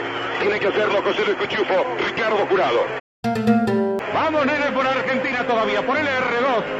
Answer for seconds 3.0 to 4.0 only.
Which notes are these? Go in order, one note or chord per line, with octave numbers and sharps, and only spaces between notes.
A#3
A3
A#3
G3